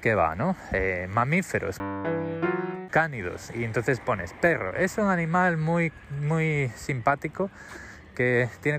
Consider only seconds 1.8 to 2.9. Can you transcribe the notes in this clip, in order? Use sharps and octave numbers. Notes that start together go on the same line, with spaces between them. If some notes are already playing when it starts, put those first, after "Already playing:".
Already playing: G2
E3
F#3 F4